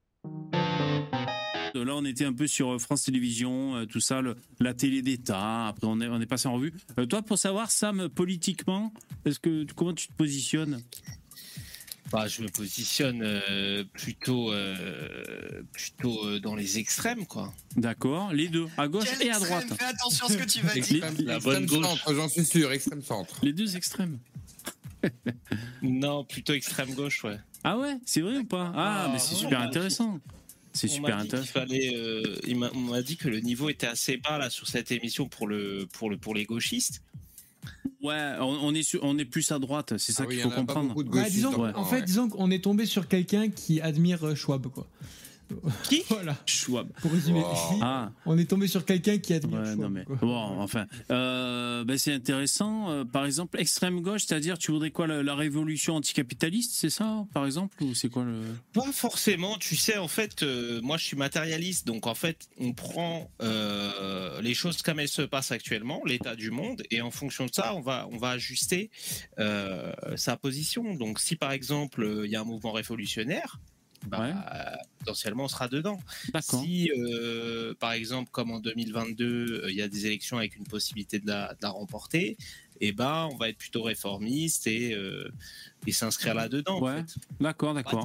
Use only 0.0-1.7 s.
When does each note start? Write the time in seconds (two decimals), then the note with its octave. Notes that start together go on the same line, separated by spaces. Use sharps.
0.24 D#3 F#3
0.53 D3 F3 D4 B4 A5
0.80 D3 C4 A4
1.13 B2 C4 G5 A#5
1.28 D#5 G#5
1.54 E4 G#4 F#5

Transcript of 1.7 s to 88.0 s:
Là, on était un peu sur euh, France Télévisions, euh, tout ça, la télé d'État. Après, on est, on est passé en revue. toi, pour savoir, Sam, politiquement, est-ce que comment tu te positionnes? Bah, je me positionne euh, plutôt euh, plutôt euh, dans les extrêmes quoi. D'accord, les deux, à gauche et à droite. Fais attention à ce que tu vas dire. La bonne gauche. J'en suis sûr, extrême centre. Les deux extrêmes. non, plutôt extrême gauche, ouais. Ah ouais, c'est vrai ou pas? Ah, mais c'est super intéressant. C'est super intéressant. Fallait, on m'a dit que le niveau était assez bas là sur cette émission pour le pour le pour les gauchistes. Ouais, on, est on est plus à droite, c'est ça ah qu'il faut comprendre. Disons, En fait, disons qu'on est tombé sur quelqu'un qui admire euh, Schwab, quoi. Qui Voilà. Schwab. Pour résumer. Ah. On est tombé sur quelqu'un qui Schwab. Non mais, bon, enfin, euh, ben c'est intéressant. Euh, par exemple, extrême gauche, c'est-à-dire, tu voudrais quoi, la, révolution anticapitaliste, c'est ça, par exemple, ou c'est quoi le Pas forcément. Tu sais, en fait, euh, moi, je suis matérialiste, donc en fait, on prend euh, les choses comme elles se passent actuellement, l'état du monde, et en fonction de ça, on va on va ajuster sa position. Donc, si par exemple, il y a un mouvement révolutionnaire bah, potentiellement on sera dedans. Si, euh, par exemple, comme en 2022, euh, il y a des élections avec une possibilité de la, remporter, et eh ben, on va être plutôt réformiste et, euh, et s'inscrire là-dedans. Ouais. D'accord, d'accord.